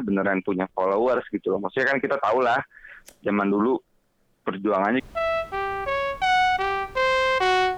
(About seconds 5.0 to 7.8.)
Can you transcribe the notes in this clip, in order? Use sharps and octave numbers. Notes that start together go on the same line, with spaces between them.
E5
G4
C#5
F#5
G4
C5
F#4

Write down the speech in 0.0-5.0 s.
beneran punya followers gitu loh. Maksudnya kan kita tahu lah zaman dulu perjuangannya